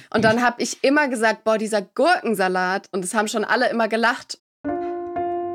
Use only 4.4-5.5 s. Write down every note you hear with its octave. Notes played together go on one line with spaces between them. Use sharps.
D4
F4
F4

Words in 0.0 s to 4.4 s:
Und dann habe ich immer gesagt, boah, dieser Gurkensalat. Und es haben schon alle immer gelacht.